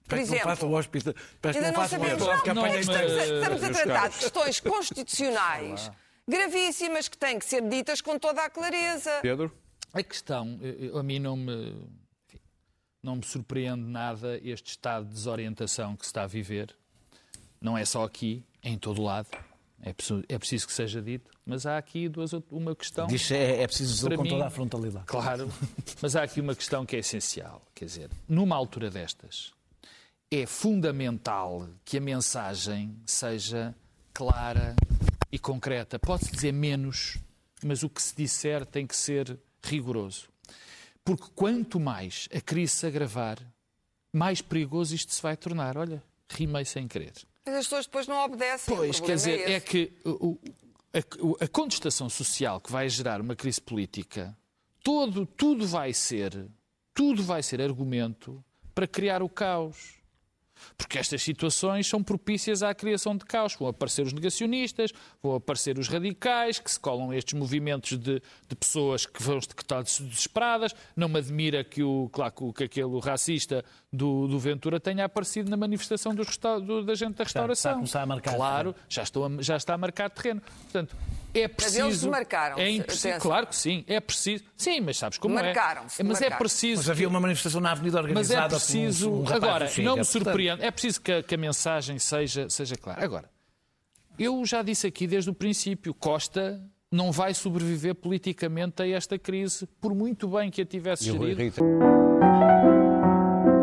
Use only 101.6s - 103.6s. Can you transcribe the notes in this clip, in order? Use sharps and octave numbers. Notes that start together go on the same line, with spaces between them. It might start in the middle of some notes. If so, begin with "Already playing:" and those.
Already playing: E3 D4
B3 D4
F#3 G5
E5
F#5
C4 E4
F#3
C4 E4